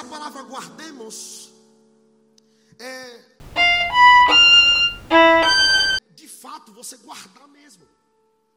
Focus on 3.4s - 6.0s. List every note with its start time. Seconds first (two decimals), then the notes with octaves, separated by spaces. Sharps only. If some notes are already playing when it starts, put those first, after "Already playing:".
3.57 F5
3.93 B5
4.29 F6
5.11 E4
5.45 G6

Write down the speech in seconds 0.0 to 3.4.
palavra guardemos, é